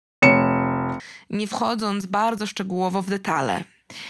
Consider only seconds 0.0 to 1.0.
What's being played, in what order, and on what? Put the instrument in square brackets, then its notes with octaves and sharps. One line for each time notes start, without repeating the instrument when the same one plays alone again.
[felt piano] F1 C#5 C#7 E7